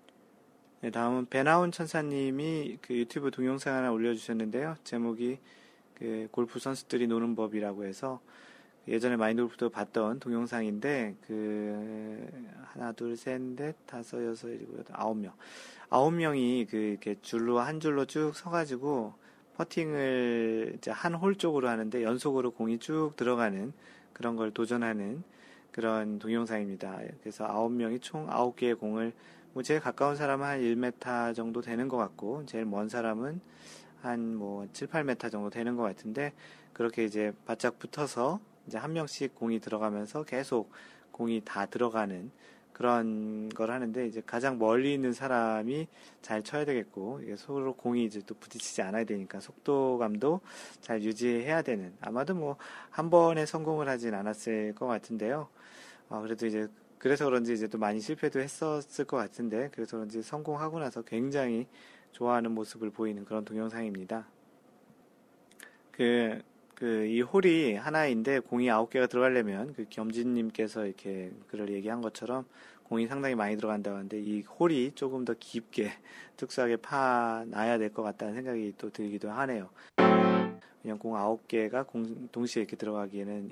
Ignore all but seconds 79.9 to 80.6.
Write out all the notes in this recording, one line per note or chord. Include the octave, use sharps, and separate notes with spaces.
A2 F#3 C4 A4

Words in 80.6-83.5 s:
그냥 공 아홉 개가 공, 동시에 이렇게 들어가기에는